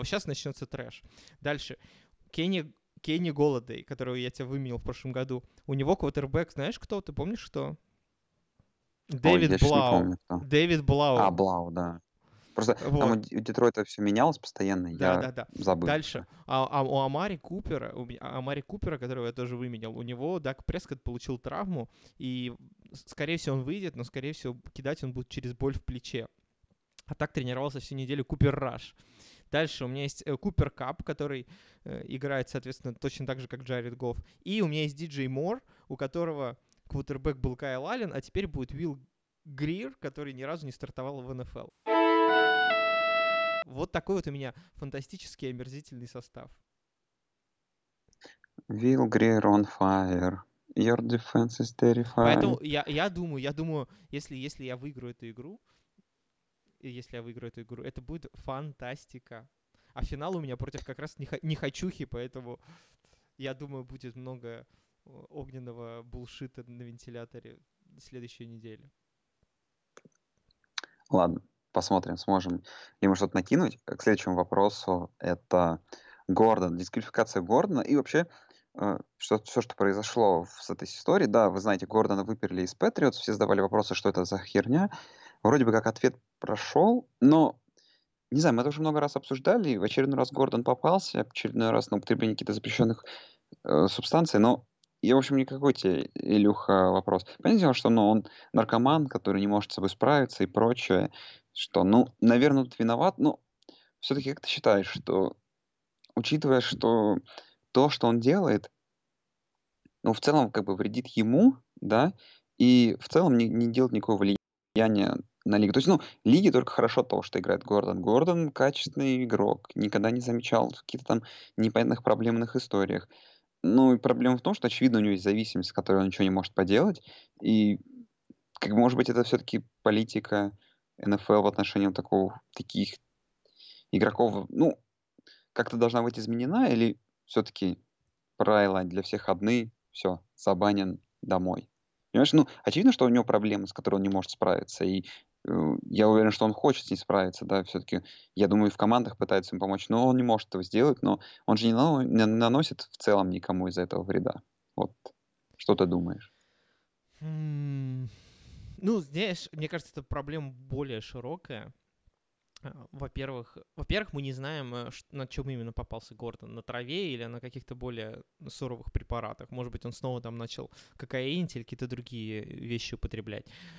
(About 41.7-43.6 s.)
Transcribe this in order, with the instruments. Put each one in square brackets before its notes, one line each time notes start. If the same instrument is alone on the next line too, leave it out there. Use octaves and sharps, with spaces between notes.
[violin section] E4 A4
[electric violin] F#5
E5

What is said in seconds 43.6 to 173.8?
Вот такой вот у меня фантастический омерзительный состав. Will Greer on fire. Your defense is terrifying. Поэтому я, я думаю, я думаю, если, если я выиграю эту игру, если я выиграю эту игру, это будет фантастика. А финал у меня против как раз не хочухи, поэтому я думаю, будет много огненного булшита на вентиляторе следующей неделе. Ладно, посмотрим, сможем ли мы что-то накинуть. К следующему вопросу это Гордон, дисквалификация Гордона и вообще э, что, все, что произошло с этой историей. Да, вы знаете, Гордона выперли из Патриотс, все задавали вопросы, что это за херня. Вроде бы как ответ прошел, но не знаю, мы это уже много раз обсуждали, в очередной раз Гордон попался, в очередной раз на употребление каких-то запрещенных э, субстанций, но и, в общем, никакой тебе, Илюха, вопрос. Понятное дело, что ну, он наркоман, который не может с собой справиться и прочее, что, ну, наверное, тут виноват, но все-таки как ты считаешь, что, учитывая, что то, что он делает, ну, в целом, как бы вредит ему, да, и в целом не, не делает никакого влияния на лигу. То есть, ну, лиге только хорошо то, что играет Гордон. Гордон качественный игрок, никогда не замечал каких-то там непонятных проблемных историях. Ну, и проблема в том, что, очевидно, у него есть зависимость, с которой он ничего не может поделать. И, как может быть, это все-таки политика НФЛ в отношении такого, таких игроков, ну, как-то должна быть изменена, или все-таки правила для всех одни, все, забанен домой? Понимаешь, ну, очевидно, что у него проблемы, с которой он не может справиться, и я уверен, что он хочет с ней справиться, да, все-таки, я думаю, в командах пытаются ему помочь, но он не может этого сделать, но он же не, нано- не наносит в целом никому из этого вреда. Вот, что ты думаешь? Ну, знаешь, мне кажется, это проблема более широкая. А, во-первых, во-первых, мы не знаем, э, на чем именно попался Гордон, на траве или на каких-то более суровых препаратах. Может быть, он снова там начал кокаинить или какие-то другие вещи употреблять.